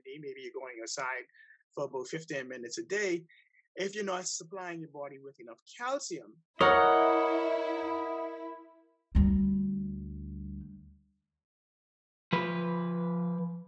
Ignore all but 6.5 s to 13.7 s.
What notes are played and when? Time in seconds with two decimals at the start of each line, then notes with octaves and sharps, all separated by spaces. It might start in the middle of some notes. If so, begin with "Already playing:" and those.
6.61 E4 A#4 C#5 D#5 F#5
9.15 D2 G3
12.33 F3 B4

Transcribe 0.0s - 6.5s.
D, maybe you're going outside for about 15 minutes a day, if you're not supplying your body with enough calcium,